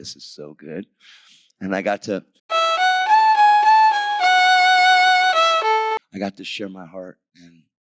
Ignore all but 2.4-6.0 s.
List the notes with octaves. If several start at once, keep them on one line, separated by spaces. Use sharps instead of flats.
E5
F#5
A5
G#5
A5
G#5
F#5
E5
A4